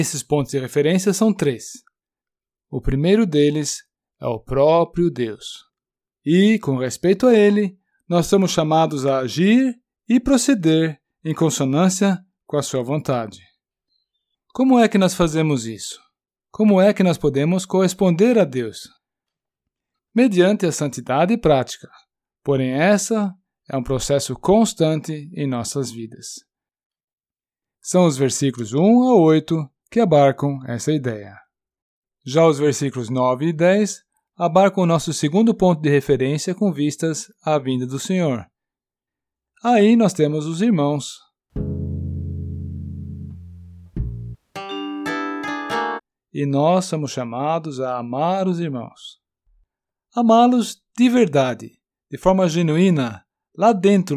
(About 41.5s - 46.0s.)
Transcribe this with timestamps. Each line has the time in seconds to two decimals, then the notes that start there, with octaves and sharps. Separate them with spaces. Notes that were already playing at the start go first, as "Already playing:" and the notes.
41.56 F2 C#3 E3 G#3
43.97 A#1
44.56 G3
44.69 D4 G4
45.06 B3 E4 A4
45.43 D4 G#4
45.70 A3 A#3 F#4 G#5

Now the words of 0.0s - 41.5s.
esses pontos de referência são três. O primeiro deles é o próprio Deus. E, com respeito a ele, nós somos chamados a agir e proceder em consonância com a sua vontade. Como é que nós fazemos isso? Como é que nós podemos corresponder a Deus? Mediante a santidade prática. Porém, essa é um processo constante em nossas vidas. São os versículos 1 a 8 que abarcam essa ideia. Já os versículos 9 e 10 abarcam o nosso segundo ponto de referência com vistas à vinda do Senhor. Aí nós temos os irmãos,